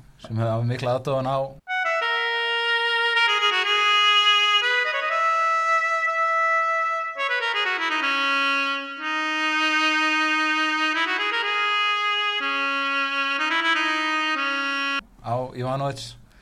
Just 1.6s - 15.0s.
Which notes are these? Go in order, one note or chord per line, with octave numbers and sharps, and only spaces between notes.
F#5
E5
A#4
A#4
G#4
G#4
F#4
G#4
B4
D#5
C#5
D#5
E5
E5
C#5
B4
A#4
G#4
F#4
E4
D#4
C#4
D#4
E4
F#4
G#4
A#4
G#4
C#4
D#4
E4
E4
D#4
C#4